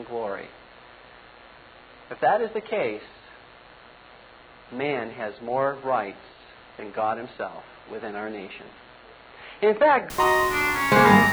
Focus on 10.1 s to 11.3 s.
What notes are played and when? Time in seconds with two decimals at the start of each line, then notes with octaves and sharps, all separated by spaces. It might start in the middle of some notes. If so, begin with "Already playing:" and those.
10.18 F#4 D#5 A#5 C6 D#6
10.51 D4
10.75 C#4
10.92 G#3 A#3 C5
11.05 G#1 G3 G#4 G5 A#5 B5